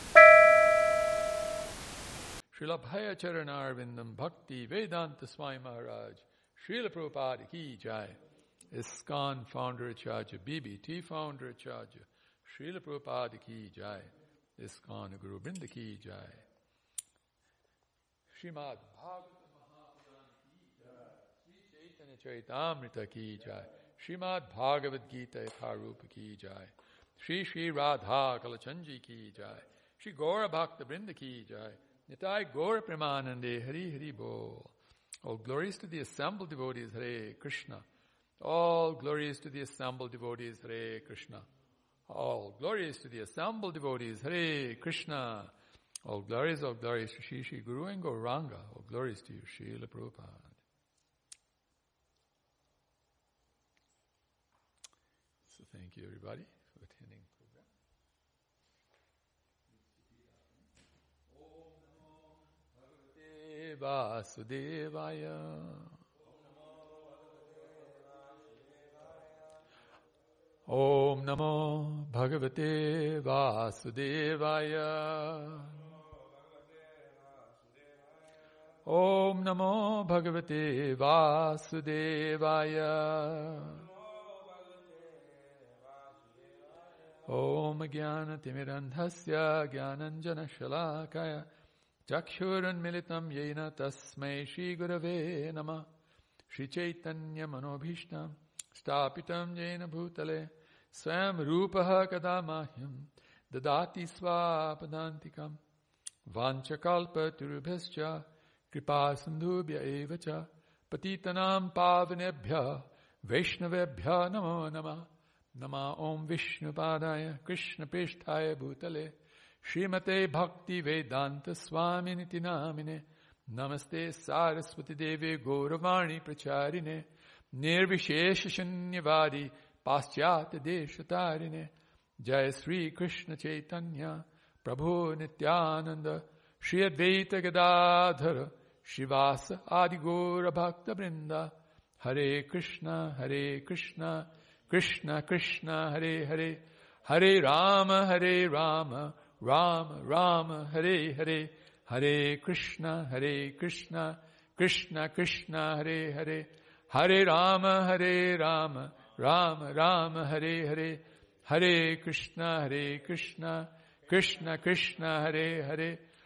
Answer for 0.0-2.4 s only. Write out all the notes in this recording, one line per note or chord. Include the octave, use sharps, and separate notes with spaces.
D#5 E5 E6 G#6 B6 D7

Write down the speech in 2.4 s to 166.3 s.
Srila Bhaya Charanarvindam Bhakti Vedanta Swami Maharaj Srila Prabhupada Ki Jai ISKCON founder Acharya, BBT founder Acharya, Srila Prabhupada ki jai, ISKCON Guru Brinda ki jai. Srimad Bhagavatam Mahapuran ki jai, Sri Chaitanya Charitamrita ki jai, Srimad Bhagavad Gita Yatharupa ki jai, Sri Sri Radha Kalachanji ki jai, Sri Gaura Bhakta Brinda ki jai, Nitai Gaura Premanande Hari Hari Bol. All glories to the assembled devotees, Hare Krishna. All glories to the assembled devotees, Hare Krishna. All glories to the assembled devotees, Hare Krishna. All glories, all glories to Shri Shri Guru and Gauranga. All glories to you, Srila Prabhupada. So thank you everybody for attending the program. Om Namo Bhagavate Vasudevaya. ॐ नमो भगवते वासुदेवाय ॐ नमो भगवते वासुदेवाय ॐ ज्ञानतिमिरन्धस्य ज्ञानञ्जनशलाकाय चक्षुरुन्मिलितं येन तस्मै श्रीगुरवे नमः श्रीचैतन्यमनोभीष्टम् स्थापितं येन भूतले स्वयं रूपः कदा माह्यं ददाति स्वापदान्तिकम् वाञ्छकल्पतरुभ्यश्च कृपा सिन्धुभ्य एव च पतितनां पावनेभ्यः वैष्णवेभ्यः नमो नमः नमः ॐ विष्णुपादाय कृष्णपेष्ठाय भूतले श्रीमते भक्तिवेदान्तस्वामिनिति नामिने नमस्ते सारस्वतीदेवे गौरवाणी प्रचारिणे निर्विशेष शून्यवादी पाश्चात्य देश तारिणे जय श्री कृष्ण चैतन्य प्रभु नित्यानंद श्री अद्वैत गदाधर शिवास आदि गौर भक्त वृंद हरे कृष्ण हरे कृष्ण कृष्ण कृष्ण हरे हरे हरे राम हरे राम राम राम, हरे हरे हरे कृष्ण हरे कृष्ण कृष्ण कृष्ण, हरे हरे हरे राम हरे राम राम राम, हरे हरे हरे कृष्ण हरे कृष्ण कृष्ण कृष्ण, हरे हरे